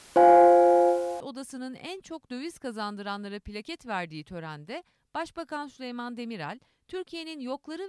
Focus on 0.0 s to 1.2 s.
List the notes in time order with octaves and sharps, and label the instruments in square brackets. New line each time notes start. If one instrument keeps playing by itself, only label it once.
[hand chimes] F4 C5 F5 G#5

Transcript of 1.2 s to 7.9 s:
Odası'nın en çok döviz kazandıranlara plaket verdiği törende Başbakan Süleyman Demirel, Türkiye'nin yokları